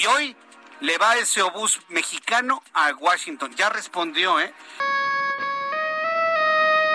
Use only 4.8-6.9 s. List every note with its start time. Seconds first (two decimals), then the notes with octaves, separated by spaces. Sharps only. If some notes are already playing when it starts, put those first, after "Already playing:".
Already playing: C#5
5.40 C#5
5.72 D#5
6.04 E5
6.36 D#5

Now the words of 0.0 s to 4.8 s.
hoy le va ese obús mexicano a Washington. Ya respondió, ¿eh?